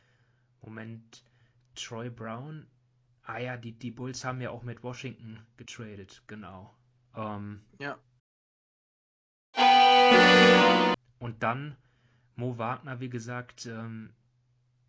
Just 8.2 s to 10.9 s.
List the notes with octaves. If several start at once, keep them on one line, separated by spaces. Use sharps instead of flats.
B3 B4 G5
F#3 A#3 D4
D#4 F4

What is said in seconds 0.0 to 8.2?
Moment, Troy Brown. Ah ja, die, die Bulls haben ja auch mit Washington getradet, genau. Ähm, ja.